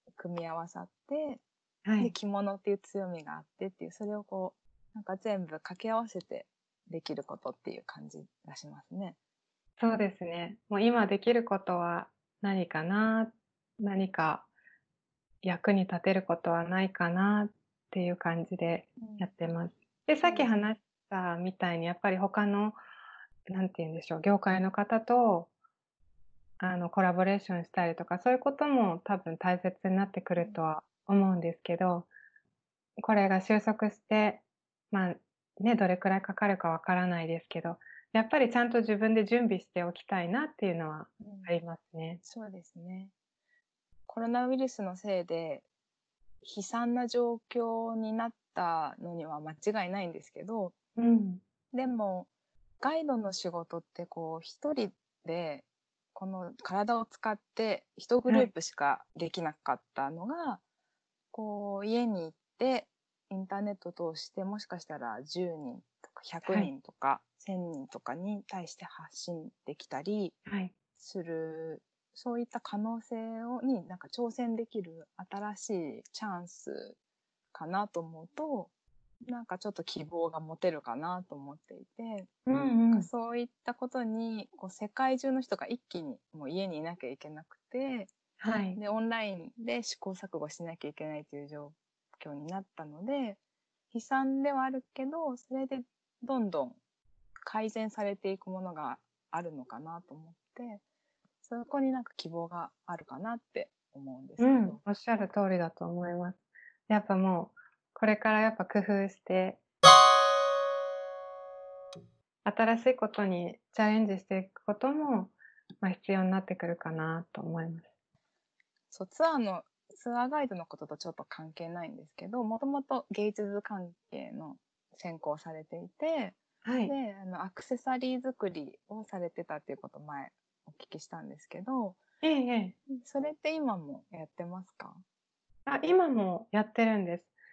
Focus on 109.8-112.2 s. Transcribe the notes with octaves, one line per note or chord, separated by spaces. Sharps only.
C#5 D#5 F#5 C6